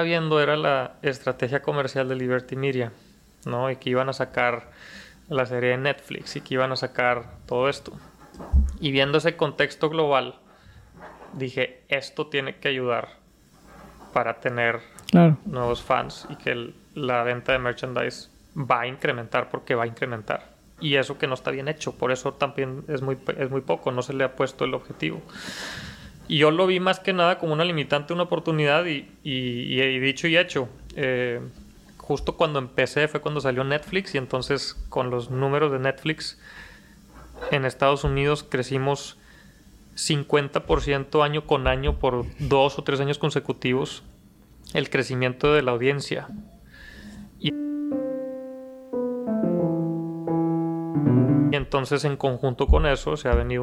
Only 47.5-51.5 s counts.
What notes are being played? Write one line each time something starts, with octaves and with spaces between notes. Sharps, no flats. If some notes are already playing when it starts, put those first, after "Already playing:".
Already playing: D4
C4
B3
A3
F3
E3
E3
D3
B2
C3
D3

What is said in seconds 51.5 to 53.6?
entonces en conjunto con eso se ha venido